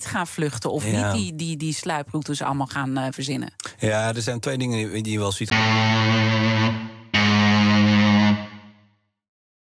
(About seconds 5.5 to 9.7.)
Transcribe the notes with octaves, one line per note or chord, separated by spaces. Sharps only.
A2
G#2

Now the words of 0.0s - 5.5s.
gaan vluchten of Ja. niet die, die, die sluiproutes allemaal gaan uh, verzinnen. Ja, er zijn twee dingen die- die je wel ziet